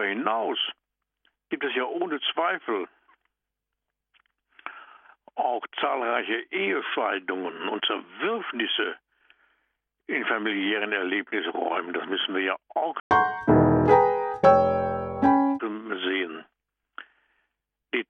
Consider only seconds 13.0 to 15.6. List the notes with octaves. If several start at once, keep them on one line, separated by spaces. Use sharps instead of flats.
F#5 A#5 C6 C#6 G6
E1 B2 D#3 E4
G#4 B4 G5 A#5
F1 C#5 G5 E6
C#4 G5 B5